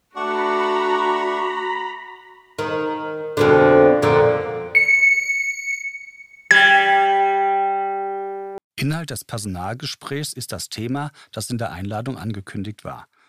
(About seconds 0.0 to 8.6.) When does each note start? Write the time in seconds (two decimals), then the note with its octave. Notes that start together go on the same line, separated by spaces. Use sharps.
0.16 A3 D4 F#4 F#5 A#5 B5 C#6
2.59 D#3
3.37 F2 B2 D3
4.02 F2 A#2 D3
4.75 C#7
6.51 G3 G#6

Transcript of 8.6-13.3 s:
Inhalt des Personalgesprächs ist das Thema, das in der Einladung angekündigt war.